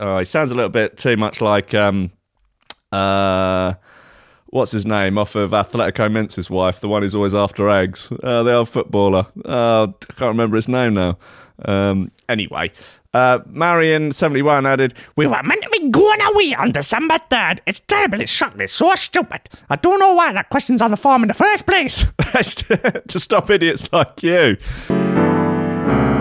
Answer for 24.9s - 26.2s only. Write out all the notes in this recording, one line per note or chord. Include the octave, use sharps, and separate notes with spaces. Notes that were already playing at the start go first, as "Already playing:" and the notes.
Already playing: C#3 F#3 A3 E4 G4
G2 E3 B3 D4 A4
C#2 B2 A3 C#4